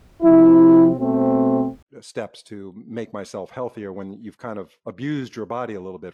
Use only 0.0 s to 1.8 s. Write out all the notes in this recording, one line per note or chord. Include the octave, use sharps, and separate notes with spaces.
C3 F3 C4 E4
B2 A3 C4